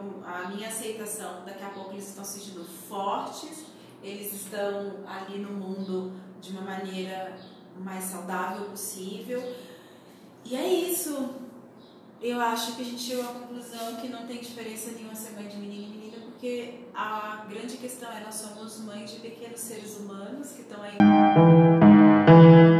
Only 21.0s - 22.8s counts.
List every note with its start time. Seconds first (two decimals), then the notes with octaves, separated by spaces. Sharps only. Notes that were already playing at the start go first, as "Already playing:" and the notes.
Already playing: G#2 G5
21.36 E3
21.82 G#2
22.27 E3